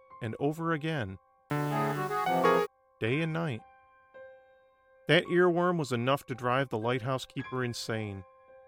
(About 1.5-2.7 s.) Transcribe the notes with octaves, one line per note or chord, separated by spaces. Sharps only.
B2 D3
A2 A3 G#4
G3 F#4
F#4 G#4
C3 E3 F3 F#5
G#4 A#4 C#6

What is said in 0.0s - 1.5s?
and over again,